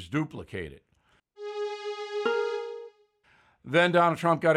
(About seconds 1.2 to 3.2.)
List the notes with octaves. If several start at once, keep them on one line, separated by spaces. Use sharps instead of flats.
G#4
A#4